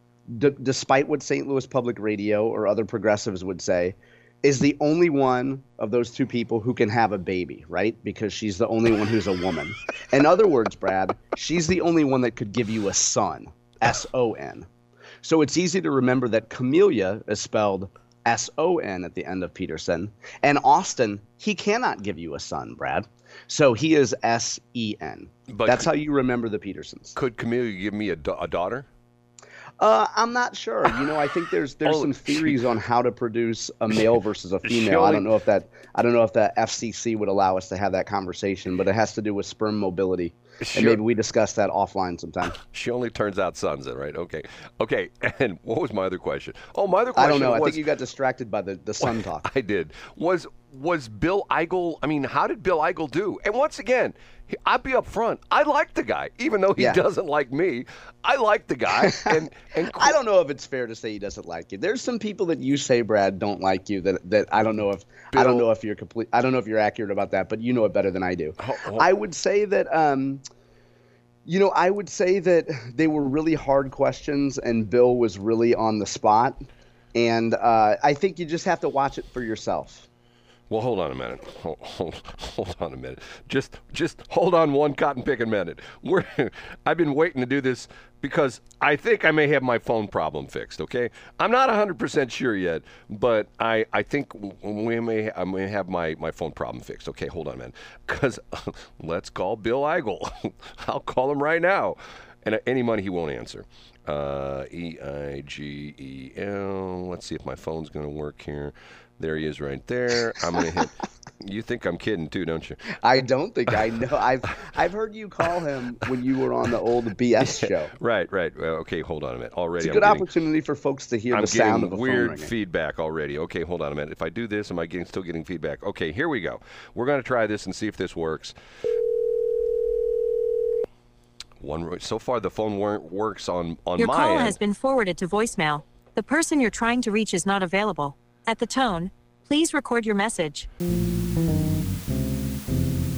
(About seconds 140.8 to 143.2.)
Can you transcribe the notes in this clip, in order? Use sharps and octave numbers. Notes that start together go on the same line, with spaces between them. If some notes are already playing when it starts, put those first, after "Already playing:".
Already playing: F3
A#1 A2
E3
G1 F#2 D3 D#3
C#2 C3
F1 E2 C3